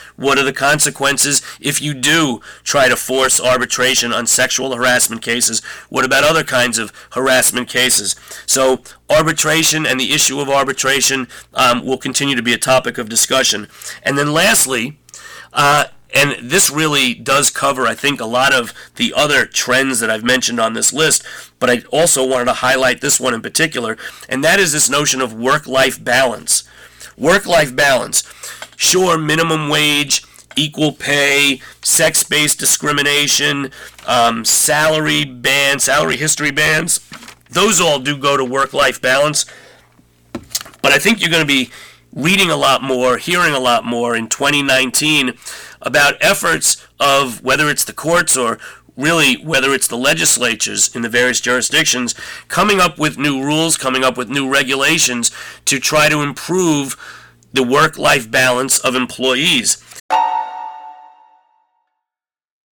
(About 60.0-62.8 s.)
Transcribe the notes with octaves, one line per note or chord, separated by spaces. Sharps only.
F#5 A5 A#5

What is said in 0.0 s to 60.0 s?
What are the consequences if you do try to force arbitration on sexual harassment cases? What about other kinds of harassment cases? So, arbitration and the issue of arbitration um, will continue to be a topic of discussion. And then, lastly, uh, and this really does cover, I think, a lot of the other trends that I've mentioned on this list, but I also wanted to highlight this one in particular, and that is this notion of work life balance. Work life balance. Sure, minimum wage, equal pay, sex based discrimination, um, salary bans, salary history bans, those all do go to work life balance. But I think you're going to be reading a lot more, hearing a lot more in 2019 about efforts of whether it's the courts or really whether it's the legislatures in the various jurisdictions coming up with new rules, coming up with new regulations to try to improve the work life balance of employees.